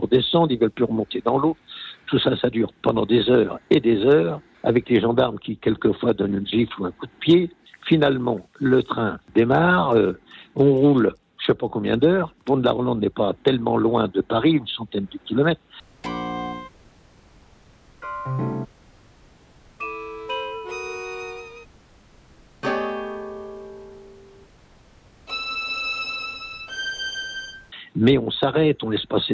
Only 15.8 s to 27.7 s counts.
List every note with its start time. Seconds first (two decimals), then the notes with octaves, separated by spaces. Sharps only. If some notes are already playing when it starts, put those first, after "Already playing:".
16.04 A#1 C5 F#5 B5 D6
18.02 D5 C6 D#6 F6 F#6 B6
18.25 C3
18.39 G3 A3 C#4 D#4 F4 F#4
18.52 C3
19.80 E4 A4 D6 D#7 E7
20.29 C5 B5 D#7 F#7
20.65 F#4 A#4 D#6
22.63 A3 B3 G4 G#4 C#5 D#5
25.30 E6
26.71 G6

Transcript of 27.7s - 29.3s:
mais on s'arrête, on laisse passer